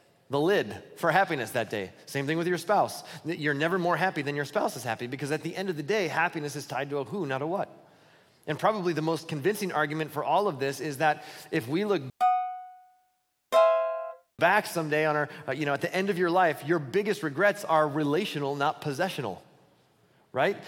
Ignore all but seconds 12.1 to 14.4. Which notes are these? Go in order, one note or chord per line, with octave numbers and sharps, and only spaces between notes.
F#5 D#6
C5 E5 F5 G#5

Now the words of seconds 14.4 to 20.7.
back someday on our, uh, you know, at the end of your life, your biggest regrets are relational, not possessional, right?